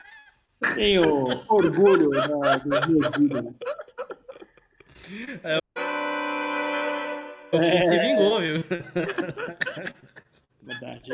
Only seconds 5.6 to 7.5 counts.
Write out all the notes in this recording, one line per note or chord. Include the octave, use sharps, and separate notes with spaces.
F#3 C4 D4 B4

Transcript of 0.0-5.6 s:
Tenho orgulho da, dos meus ídolos. É